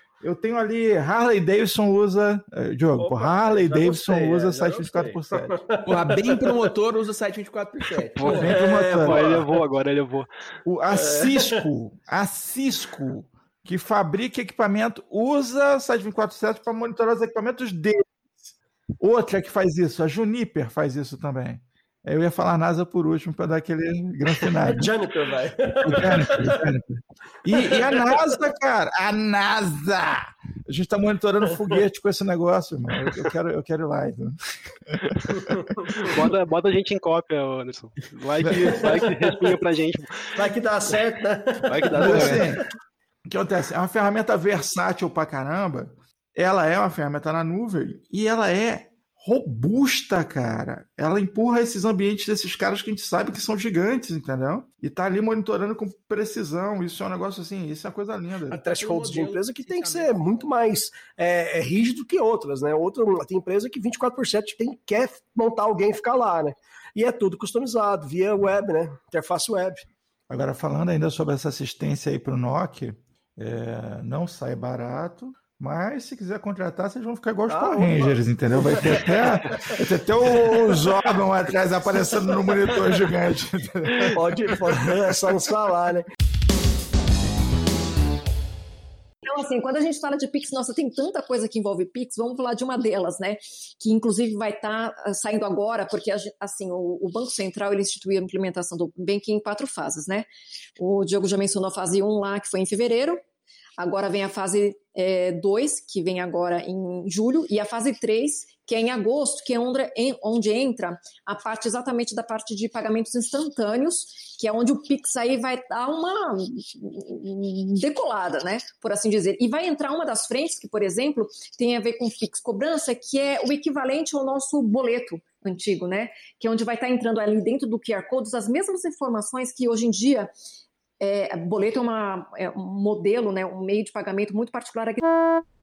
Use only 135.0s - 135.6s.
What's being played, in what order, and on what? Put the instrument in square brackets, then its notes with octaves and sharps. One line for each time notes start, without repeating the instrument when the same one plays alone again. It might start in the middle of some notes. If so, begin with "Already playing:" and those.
[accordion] E4